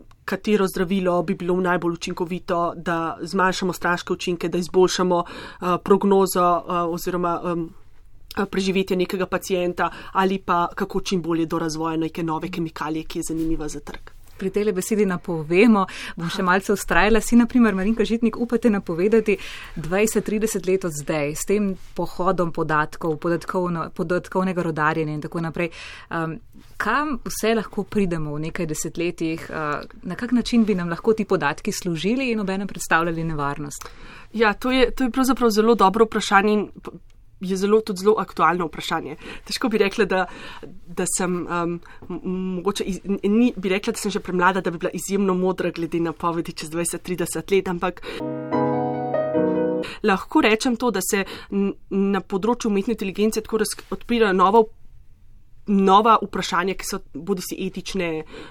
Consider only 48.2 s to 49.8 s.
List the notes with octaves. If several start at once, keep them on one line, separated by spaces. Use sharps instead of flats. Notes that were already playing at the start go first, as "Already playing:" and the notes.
Already playing: C#3 B3 D#4
C#3 B3 D#4 B5
F#5
F#5
D#5
D#3 F#3 B3 D#4 B4
B4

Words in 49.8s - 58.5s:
lahko rečem to, da se na področju umetne inteligence tako odpirajo nova nova vprašanja, ki so bodi si etične